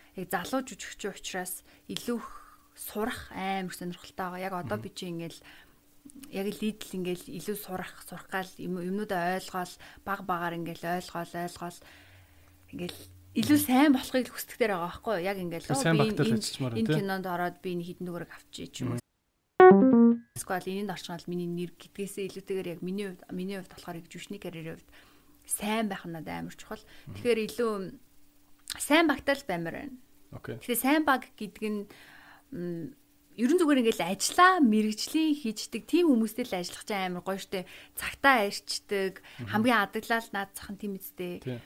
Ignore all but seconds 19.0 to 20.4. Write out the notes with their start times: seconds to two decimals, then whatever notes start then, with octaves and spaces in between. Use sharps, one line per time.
19.60 F#4
19.71 G3
19.82 C4
19.93 A#3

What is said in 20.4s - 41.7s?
Эсвэл энэнд орчмол миний нэр гэдгээсээ илүүтэйгээр яг миний хувьд миний хувьд болохоор яг жүшний карьерийн хувьд сайн байх нь амар чухал. Тэгэхээр илүү сайн багтаал баймаар байна. Окей. Тэгэхээр сайн баг гэдэг нь ерөн зүгээр ингээл ажиллаа мэрэгжлийн хийждэг тийм хүмүүстэй л ажиллах чинь амар гоё штэ. Цагтаа ирчдэг, хамгийн адаглал наад зах нь тийм үстэй.